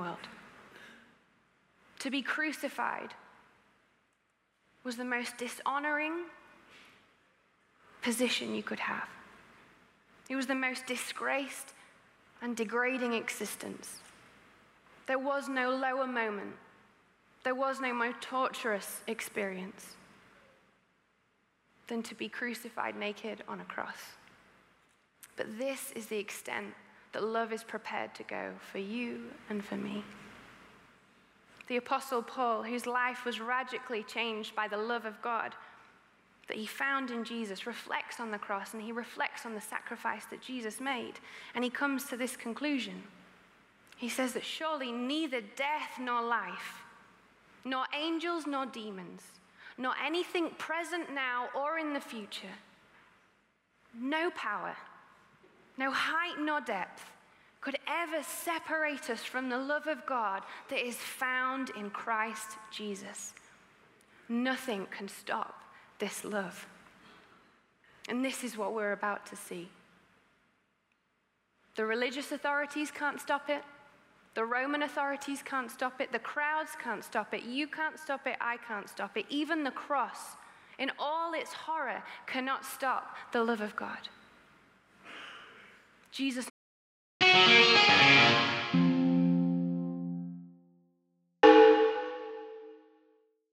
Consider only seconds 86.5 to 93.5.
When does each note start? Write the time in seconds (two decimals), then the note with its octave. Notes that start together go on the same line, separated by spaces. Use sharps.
87.22 F#4
87.35 F#3
87.48 A#3
87.60 A#4
87.76 G#4
87.89 G2
88.01 C#3
88.17 A#2
88.73 F3 C4
91.43 D#4 A4 B4 G#5